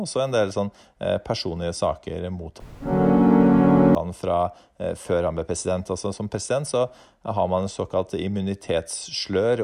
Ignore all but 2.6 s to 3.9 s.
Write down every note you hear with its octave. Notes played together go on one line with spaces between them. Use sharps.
D3 F#3 A#3 C#4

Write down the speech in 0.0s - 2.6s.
og så en del sånn eh, personlige saker mot